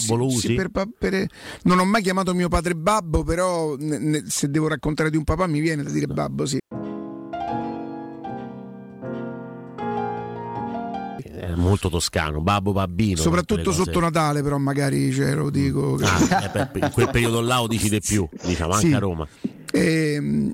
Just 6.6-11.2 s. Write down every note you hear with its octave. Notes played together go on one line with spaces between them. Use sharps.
C#3 E3 G#3
F5
G5
C#3 E3 A#3 G#5
C3 G3 A#3 G5
C3 F3 A#3
A#2 F3 A#3 G#4
G5
G#5
A#5
C#3 G3 A#3 G#5
F5
G5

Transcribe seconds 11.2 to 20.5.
È molto toscano, babbo babbino. Soprattutto sotto Natale, però magari cioè, lo dico. Ah, eh, per, in quel periodo là lo dici di più, diciamo, anche sì. a Roma eh,